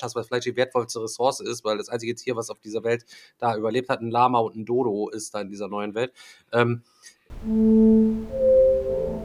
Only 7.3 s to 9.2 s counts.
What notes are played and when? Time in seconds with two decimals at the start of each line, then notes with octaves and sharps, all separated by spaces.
7.43 A3
8.31 G4 C5
8.87 E2 A3